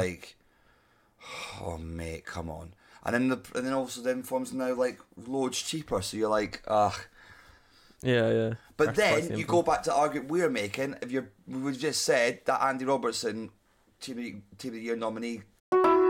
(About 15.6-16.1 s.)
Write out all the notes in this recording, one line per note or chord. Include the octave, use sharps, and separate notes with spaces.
F#4
E4